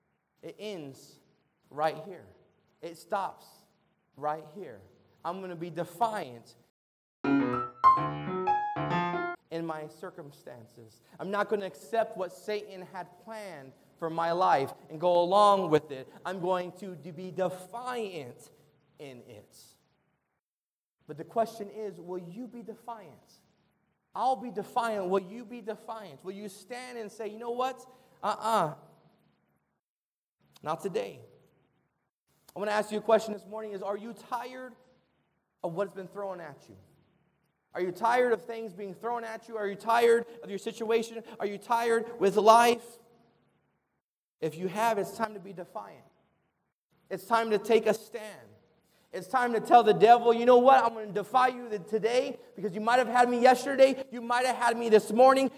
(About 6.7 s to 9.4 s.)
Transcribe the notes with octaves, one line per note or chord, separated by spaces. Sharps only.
C#3
B2
E6
C6
D2
F#3
G#5
D2
F3
F4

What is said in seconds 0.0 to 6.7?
it ends right here. It stops right here. I'm going to be defiant